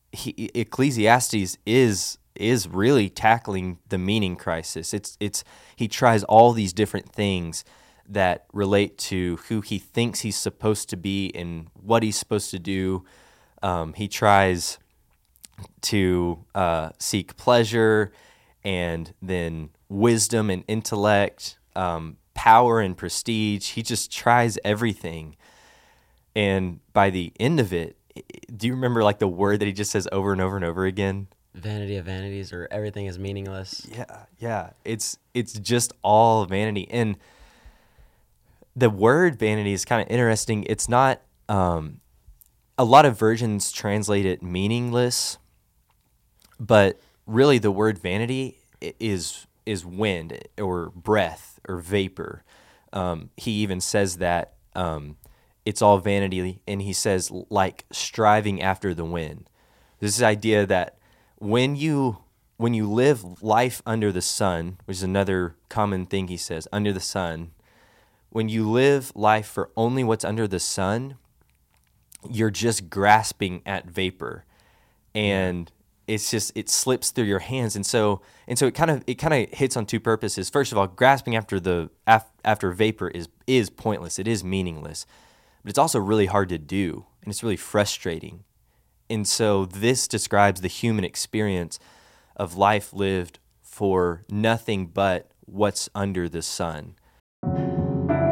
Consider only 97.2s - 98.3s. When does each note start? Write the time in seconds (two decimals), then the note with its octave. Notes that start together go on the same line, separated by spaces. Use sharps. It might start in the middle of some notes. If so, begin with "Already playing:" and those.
97.43 F2 C#3 F#3
97.76 F2 C#3 F#3
98.09 C#3 F#3 D4 E4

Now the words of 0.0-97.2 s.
he, Ecclesiastes is is really tackling the meaning crisis. It's it's he tries all these different things that relate to who he thinks he's supposed to be and what he's supposed to do. Um, he tries to uh, seek pleasure and then wisdom and intellect, um, power and prestige. He just tries everything. And by the end of it, do you remember like the word that he just says over and over and over again? vanity of vanities or everything is meaningless. Yeah, yeah. It's it's just all vanity. And the word vanity is kind of interesting. It's not um, a lot of versions translate it meaningless, but really the word vanity is is wind or breath or vapor. Um, he even says that um, it's all vanity, and he says like striving after the wind. This idea that when you when you live life under the sun, which is another common thing he says, under the sun, when you live life for only what's under the sun, you're just grasping at vapor. And it's just it slips through your hands and so and so it kind of it kind of hits on two purposes. First of all, grasping after the after vapor is is pointless. It is meaningless. But it's also really hard to do and it's really frustrating. And so this describes the human experience of life lived for nothing but what's under the sun.